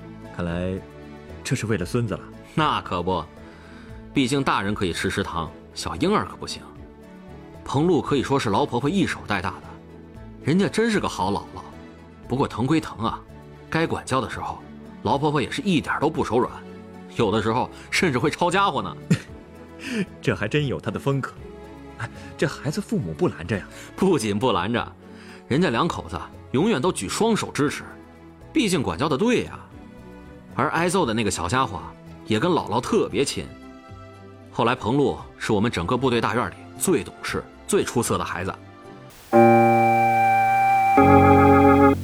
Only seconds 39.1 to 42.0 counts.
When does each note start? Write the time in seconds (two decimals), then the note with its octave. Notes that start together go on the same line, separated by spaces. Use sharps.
39.33 A#2 G5
40.97 F#1 C#4 G#4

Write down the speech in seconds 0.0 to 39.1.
看来这是为了孙子了。那可不。毕竟大人可以吃食堂，小婴儿可不行。彭露可以说是老婆婆一手带大的，人家真是个好姥姥。不过疼归疼啊，该管教的时候，老婆婆也是一点都不手软，有的时候甚至会抄家伙呢。这还真有她的风格。哎，这孩子父母不拦着呀？不仅不拦着，人家两口子永远都举双手支持，毕竟管教的对呀。而挨揍的那个小家伙也跟姥姥特别亲。后来，彭璐是我们整个部队大院里最懂事、最出色的孩子。